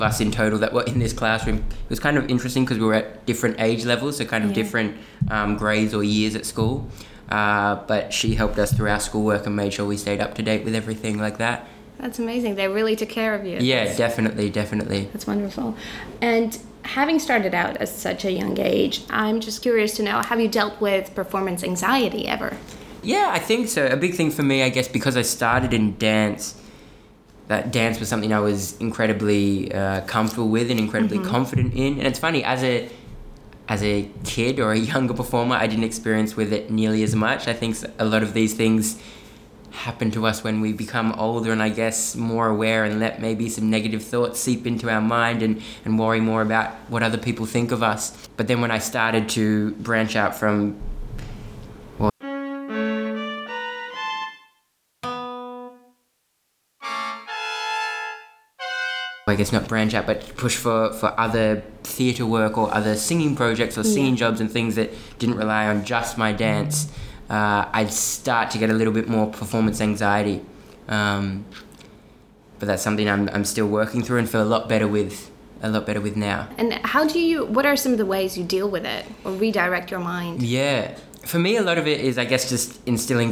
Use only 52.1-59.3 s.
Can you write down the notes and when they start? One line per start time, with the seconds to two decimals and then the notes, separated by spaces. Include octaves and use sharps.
52.21 C#4
52.69 A3 C#5
53.16 D5
53.48 B4 A#5
53.92 A5 C6
55.03 B3
56.82 A3 A#3 C#4 F5 C#6 D6
57.28 A4 B4 F5 G#5 A5
58.60 C5 F#5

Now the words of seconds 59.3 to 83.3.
I guess not branch out, but push for, for other theatre work or other singing projects or singing Yeah. jobs and things that didn't rely on just my dance, uh, I'd start to get a little bit more performance anxiety. Um, but that's something I'm, I'm still working through and feel a lot better with, a lot better with now. And how do you? What are some of the ways you deal with it or redirect your mind? Yeah. For me, a lot of it is, I guess, just instilling